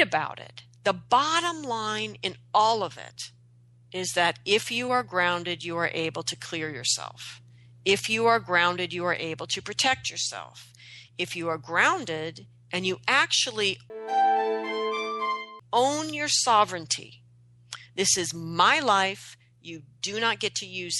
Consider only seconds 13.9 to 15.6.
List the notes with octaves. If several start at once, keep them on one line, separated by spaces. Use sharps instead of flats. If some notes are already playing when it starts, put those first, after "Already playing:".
Already playing: A3 E4 A4
G5
A5
C6
D6
C6